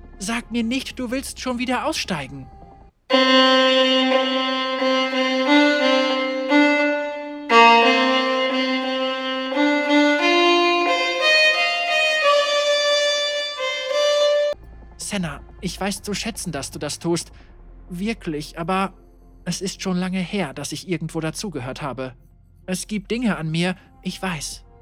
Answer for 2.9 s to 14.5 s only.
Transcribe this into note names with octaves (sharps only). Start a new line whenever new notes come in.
C4
C4
C4
C4
D4
C4
D4
A#3
C4
C4
C4
D4
D4
F4
C5
D#5
F5
D#5
D5
C5
D5